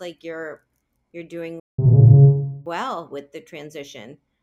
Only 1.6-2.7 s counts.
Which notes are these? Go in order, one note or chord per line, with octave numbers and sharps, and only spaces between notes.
C3
B2
C#3
A2
C#3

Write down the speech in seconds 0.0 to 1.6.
like you're you're doing